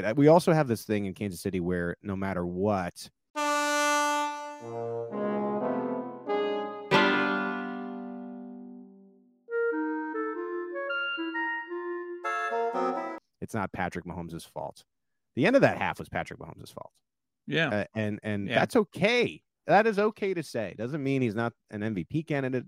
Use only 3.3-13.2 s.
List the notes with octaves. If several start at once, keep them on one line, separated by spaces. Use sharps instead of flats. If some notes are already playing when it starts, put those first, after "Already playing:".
D4
A#2
C#2 B2 G#3
C3 F3 A3 B3
B1 G#3 C#4 D4 G#4
G3 B3 D4 F4
A#4
D#4
A4
F4
C#5
F6
E4
A#5
F4
A4 C#5 F5 A5
A#3
F#3 B3 C4
E4